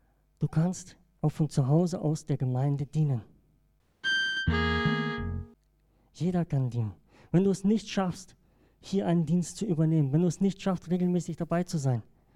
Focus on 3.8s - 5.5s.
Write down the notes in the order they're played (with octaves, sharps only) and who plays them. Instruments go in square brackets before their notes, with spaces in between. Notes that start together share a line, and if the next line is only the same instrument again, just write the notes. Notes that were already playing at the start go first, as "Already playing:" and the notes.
[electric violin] G6
[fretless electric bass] E2 E3 [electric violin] A#3 G#4
[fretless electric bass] D#3 A3 B3
F1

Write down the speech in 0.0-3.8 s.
du kannst auch von zu Hause aus der Gemeinde dienen.